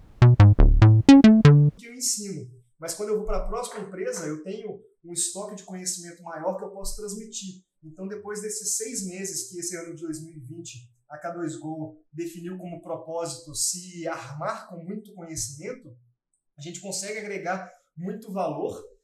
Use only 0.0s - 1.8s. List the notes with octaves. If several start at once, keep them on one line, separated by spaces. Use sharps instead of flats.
B2
G#2
D1
A2
C#4
A3
D3